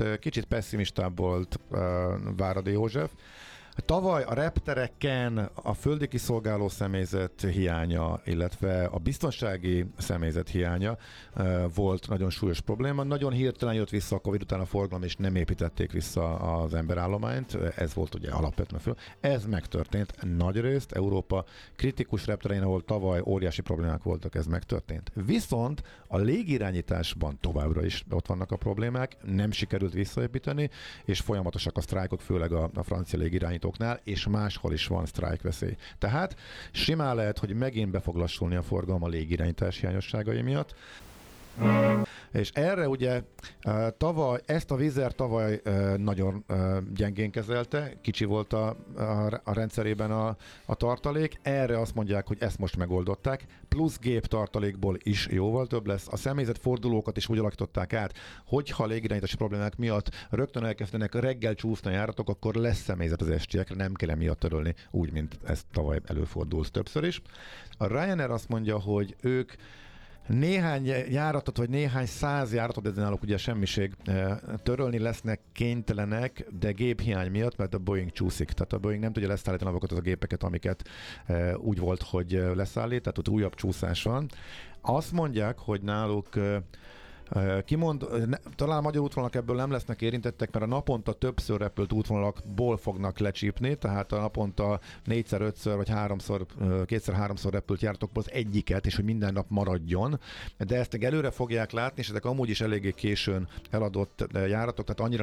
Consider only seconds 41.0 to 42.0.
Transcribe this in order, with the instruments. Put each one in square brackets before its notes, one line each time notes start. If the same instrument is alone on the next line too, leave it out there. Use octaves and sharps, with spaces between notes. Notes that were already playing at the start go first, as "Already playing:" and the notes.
[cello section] A#2 G#3 C#4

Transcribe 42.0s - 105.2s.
és erre ugye tavaly, ezt a vízer tavaly nagyon gyengén kezelte, kicsi volt a, a, a rendszerében a, a tartalék, erre azt mondják, hogy ezt most megoldották, plusz gép tartalékból is jóval több lesz. A személyzet fordulókat is úgy alakították át, hogyha légirányítási problémák miatt rögtön elkezdenek reggel csúszni a járatok, akkor lesz személyzet az estiekre, nem kell emiatt törölni, úgy, mint ez tavaly előfordult többször is. A Ryanair azt mondja, hogy ők néhány járatot, vagy néhány száz járatot, ez náluk ugye semmiség, eh, törölni lesznek kénytelenek, de géphiány miatt, mert a Boeing csúszik. Tehát a Boeing nem tudja leszállítani azokat az a gépeket, amiket eh, úgy volt, hogy eh, leszállít, tehát ott újabb csúszás van. Azt mondják, hogy náluk Kimond, talán a magyar útvonalak ebből nem lesznek érintettek, mert a naponta többször repült útvonalakból fognak lecsípni, tehát a naponta négyszer, ötször vagy háromszor, kétszer-háromszor repült járatokból az egyiket, és hogy minden nap maradjon. De ezt előre fogják látni, és ezek amúgy is eléggé későn eladott járatok, tehát annyira